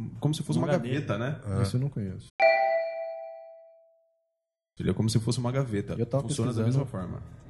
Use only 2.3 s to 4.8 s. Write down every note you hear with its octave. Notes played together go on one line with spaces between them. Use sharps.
E5 G5